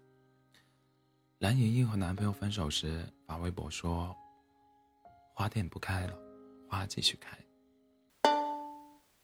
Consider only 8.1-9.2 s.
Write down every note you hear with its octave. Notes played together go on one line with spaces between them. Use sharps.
D4